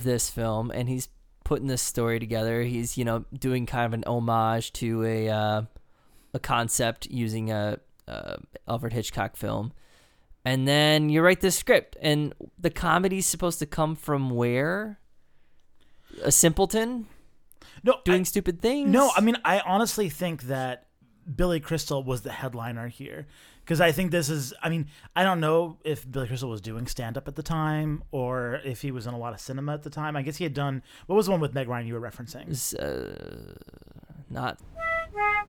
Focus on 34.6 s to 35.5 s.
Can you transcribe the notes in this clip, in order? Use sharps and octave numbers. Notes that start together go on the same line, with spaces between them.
E5
G#4